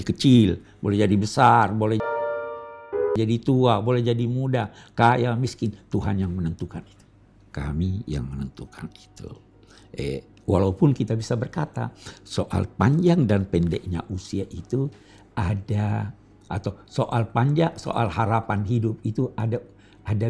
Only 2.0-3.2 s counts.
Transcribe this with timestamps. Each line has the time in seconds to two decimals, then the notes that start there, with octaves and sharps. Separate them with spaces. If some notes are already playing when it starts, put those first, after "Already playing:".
Already playing: A#4 D5
2.92 G#4 B4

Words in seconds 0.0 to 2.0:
kecil, boleh jadi besar, boleh